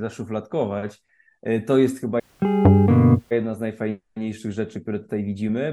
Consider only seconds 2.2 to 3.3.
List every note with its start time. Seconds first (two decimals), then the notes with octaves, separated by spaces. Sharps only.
2.42 G3 G#4
2.65 G2
2.88 B2 D3 A#3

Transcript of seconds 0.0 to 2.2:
zaszufladkować. E, to jest chyba